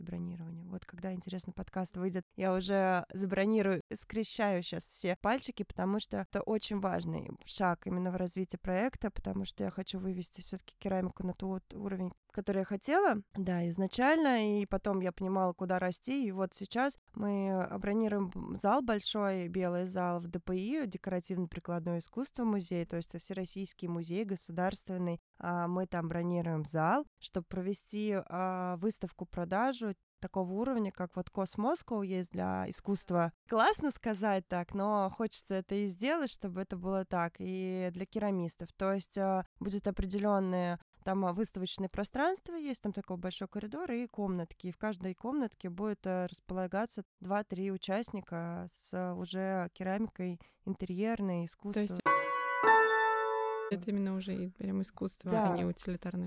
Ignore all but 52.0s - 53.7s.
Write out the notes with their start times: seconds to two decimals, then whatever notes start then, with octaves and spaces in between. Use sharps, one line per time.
52.06 B4 C#5
52.63 A4 A5